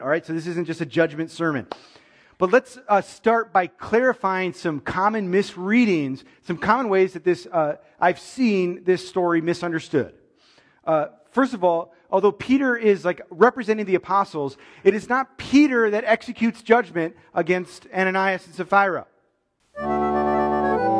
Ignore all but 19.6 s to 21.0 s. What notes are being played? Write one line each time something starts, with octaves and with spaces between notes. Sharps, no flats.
D2 D3 A3 D5
E5
E5
D5
D5
E5
D5
D5
C#5
A4
A2 G3 B4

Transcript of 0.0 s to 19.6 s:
All right, so this isn't just a judgment sermon. But let's uh, start by clarifying some common misreadings, some common ways that this uh, I've seen this story misunderstood. Uh, first of all, although Peter is like representing the apostles, it is not Peter that executes judgment against Ananias and Sapphira.